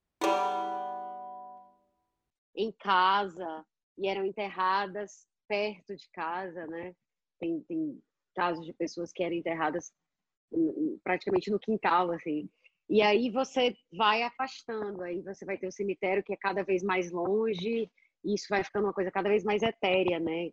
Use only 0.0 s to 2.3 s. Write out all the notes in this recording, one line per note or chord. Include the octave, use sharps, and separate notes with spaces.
G3 B3 E4 G#4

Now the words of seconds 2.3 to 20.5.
em casa e eram enterradas perto de casa, né? Tem, tem casos de pessoas que eram enterradas praticamente no quintal, assim. E aí você vai afastando, aí você vai ter o cemitério que é cada vez mais longe, e isso vai ficando uma coisa cada vez mais etérea, né?